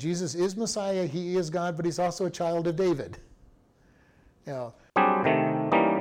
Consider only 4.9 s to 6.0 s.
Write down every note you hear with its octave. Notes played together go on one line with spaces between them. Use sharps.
F#3 G3 C4 D4 G4 G#4
C3 D#3 A3
E3 G3 A#3 C#4 D#4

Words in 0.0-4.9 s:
Jesus is Messiah, he is God, but he's also a child of David. You know,